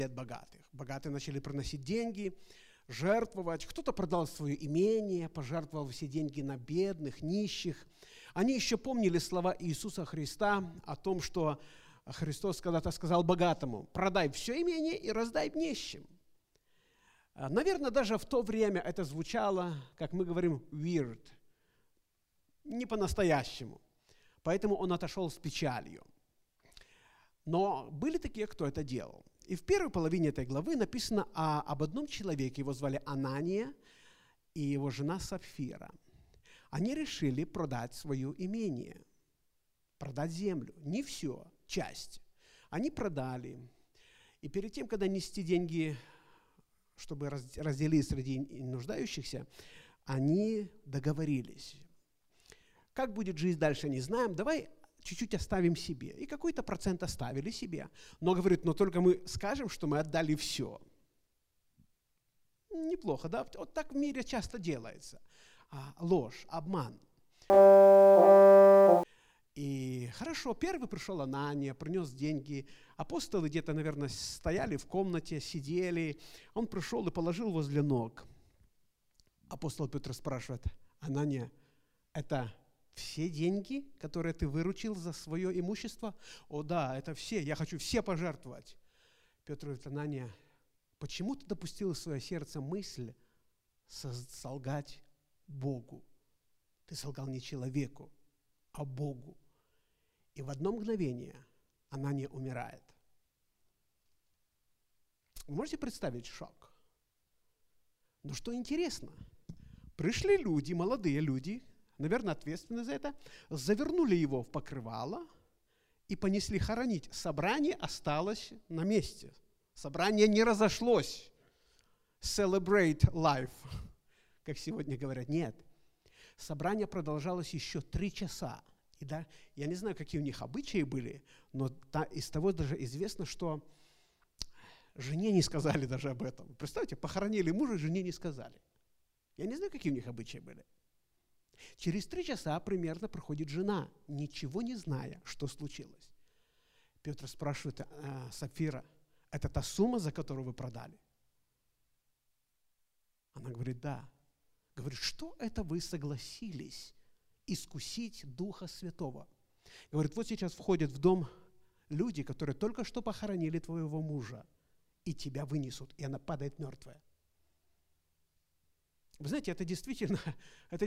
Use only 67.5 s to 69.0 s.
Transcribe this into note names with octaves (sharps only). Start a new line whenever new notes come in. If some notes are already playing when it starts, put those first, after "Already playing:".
Already playing: G3
F3
G3
F3